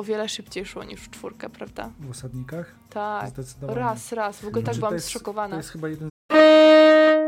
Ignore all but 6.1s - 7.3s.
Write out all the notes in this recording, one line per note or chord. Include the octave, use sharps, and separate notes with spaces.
D#4 D#5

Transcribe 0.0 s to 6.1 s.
wiele szybciej szło niż w czwórkę, prawda? W osadnikach? Tak. Zdecydowanie. Raz, raz. W ogóle tak Znaczy, byłam to jest- zszokowana. To jest chyba jeden